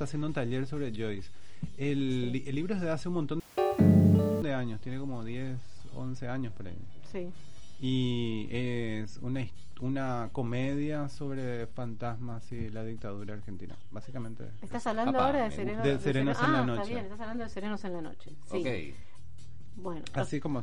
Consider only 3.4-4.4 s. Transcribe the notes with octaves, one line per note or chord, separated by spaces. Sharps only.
F#4 G#4 D5 G5
G2 D3 F3 G#3 A3 D4
A4 D5